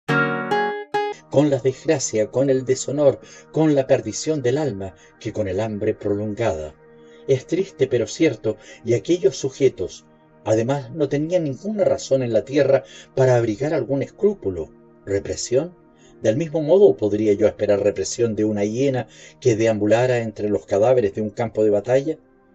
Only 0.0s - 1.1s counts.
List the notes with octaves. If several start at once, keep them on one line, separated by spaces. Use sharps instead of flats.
D3 F#3 A#3 C#4 A#4
G#4
G#4